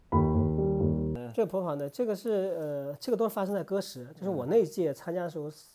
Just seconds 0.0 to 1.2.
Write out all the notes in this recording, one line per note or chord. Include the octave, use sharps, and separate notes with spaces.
D#2 B5
D#2
G3
D#2